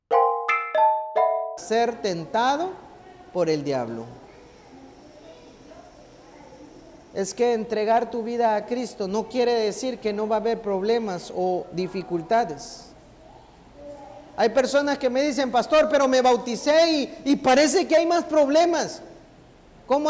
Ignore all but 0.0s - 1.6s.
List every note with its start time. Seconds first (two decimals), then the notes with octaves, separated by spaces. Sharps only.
0.11 A#4 C5 F5 G5 G#5 C6
0.48 D#6 E6 A6 C7 D7 E7
0.75 D#5 A5
1.16 A4 D#5 E5 F#5 B5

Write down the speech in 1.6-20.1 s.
ser tentado por el diablo es que entregar tu vida a Cristo no quiere decir que no va a haber problemas o dificultades. Hay personas que me dicen, pastor, pero me bauticé y, parece que hay más problemas. ¿Cómo